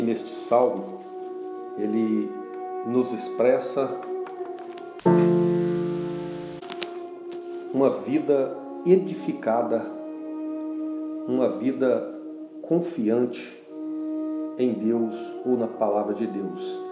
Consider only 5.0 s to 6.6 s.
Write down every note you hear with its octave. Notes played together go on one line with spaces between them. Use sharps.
D3 F3 A3 D4 F4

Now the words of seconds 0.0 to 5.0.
neste salmo, ele nos expressa